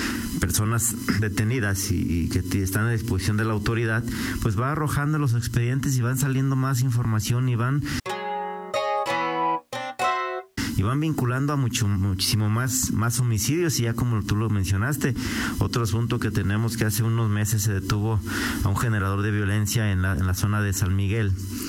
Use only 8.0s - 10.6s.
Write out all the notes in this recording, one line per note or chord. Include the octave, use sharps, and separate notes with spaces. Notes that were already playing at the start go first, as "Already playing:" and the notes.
F#3 G#3
G#4 C#5 D#5
E3 B3 C#4 E4
C4 D4
F#4 C5 E5